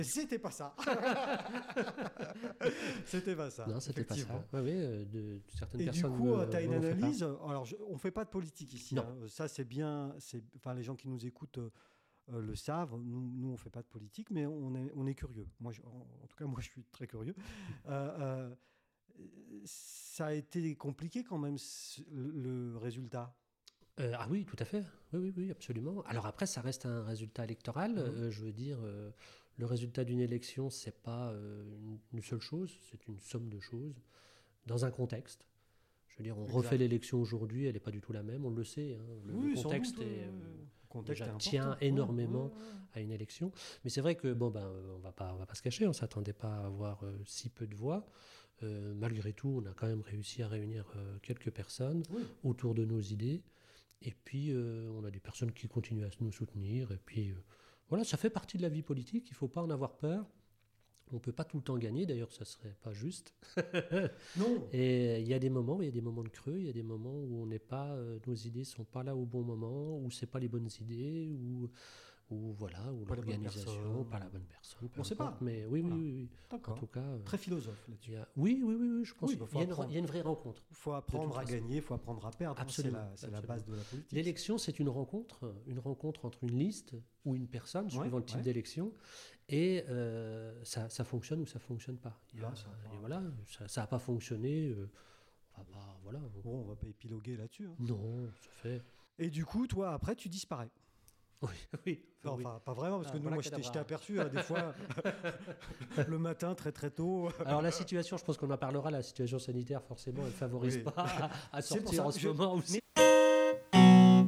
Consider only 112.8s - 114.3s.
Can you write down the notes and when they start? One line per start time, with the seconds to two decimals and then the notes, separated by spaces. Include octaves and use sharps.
112.97 D#4 C5
113.73 B2 F#3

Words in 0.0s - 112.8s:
Mais c'était pas ça. c'était pas ça. Non, c'était pas ça. Oui, oui, euh, de, certaines Et du coup, tu as une analyse. Alors, je- on fait pas de politique ici. Non. hein. Ça, c'est bien. C'est, enfin, les gens qui nous écoutent euh, le savent. Nous, nous, on fait pas de politique, mais on est, on est curieux. Moi, je- en, en tout cas, moi, je suis très curieux. Euh, euh, ça a été compliqué quand même le, résultat? Euh, ah oui, tout à fait. Oui, oui, oui, absolument. Alors après, ça reste un résultat électoral. Euh, je veux dire, euh, le résultat d'une élection, c'est pas une, une seule chose, c'est une somme de choses dans un contexte. Je veux dire, on Exact. refait l'élection aujourd'hui, elle n'est pas du tout la même, on le sait. hein. Le, contexte doute, est, ouais, euh, contexte déjà est important. tient énormément ouais, ouais. à une élection. Mais c'est vrai que bon ben euh, on va pas on va pas se cacher, on s'attendait pas à avoir euh, si peu de voix. Euh, malgré tout, on a quand même réussi à réunir quelques personnes Oui. autour de nos idées. Et puis on a des personnes qui continuent à nous soutenir. Et puis voilà, ça fait partie de la vie politique. Il faut pas en avoir peur. On peut pas tout le temps gagner. D'ailleurs, ça serait pas juste. Non. Et il y a des moments, il y a des moments de creux, il y a des moments où on n'est pas, euh, nos idées sont pas là au bon moment, où c'est pas les bonnes idées, ou ou voilà, ou l'organisation, pas la bonne personne. On sait pas. Mais oui, oui, Voilà. oui, oui. En D'accord. tout cas, euh, Très philosophe il là-dessus. a... oui, oui, oui, oui, je pense Oui, qu'il bah, faut y, a une- apprendre. il y a une vraie rencontre. Il faut apprendre à gagner, il faut apprendre à perdre. hein, C'est Absolument, la, c'est la base de la politique. L'élection, c'est une rencontre, une rencontre entre une liste ou une personne, suivant Ouais, le type ouais. d'élection, et euh, ça, ça fonctionne ou ça fonctionne pas. Il y a- Là, ça et voilà, ça n'a pas fonctionné. euh, on va pas, voilà. on- Bon, on va pas épiloguer là-dessus. hein. Non, ça fait. Et du coup, toi, après, tu disparais. Oui, oui. Non, oui. enfin, pas vraiment, parce Ah, que nous, voilà moi, je t'ai- aperçu hein, des fois le matin très très tôt. Alors la situation, je pense qu'on en parlera, la situation sanitaire, forcément, elle ne favorise Oui. pas à, à sortir ça en ce je- moment aussi.